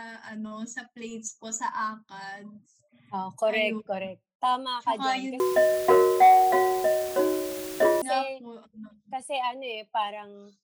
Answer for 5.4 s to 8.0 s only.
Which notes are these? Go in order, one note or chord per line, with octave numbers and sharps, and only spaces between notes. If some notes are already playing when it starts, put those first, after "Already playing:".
Already playing: F#4 B4
D#5
F#4 A#4 C#5 F5
F#5
F#4 C#5 F5
D#5
D#4 F#4 C#5
F4 G#4 C#5 D#5